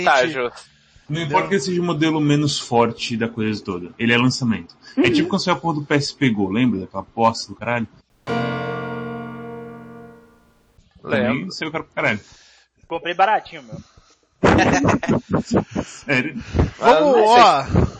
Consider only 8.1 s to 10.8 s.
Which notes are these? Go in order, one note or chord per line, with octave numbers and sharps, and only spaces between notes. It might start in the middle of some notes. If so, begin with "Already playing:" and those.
F1 A#3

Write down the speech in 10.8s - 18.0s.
Lembro. saiu caro pra caralho. Comprei baratinho, meu. Sério. Vamos, ó.